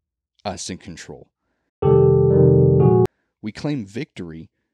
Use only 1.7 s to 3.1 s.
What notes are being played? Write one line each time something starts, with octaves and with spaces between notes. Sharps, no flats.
F2 C3 D#3 G3 G4 A4
F2 C3 D#3 G3
A#2 F3 G#3 F#4 G#4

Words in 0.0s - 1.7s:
us in control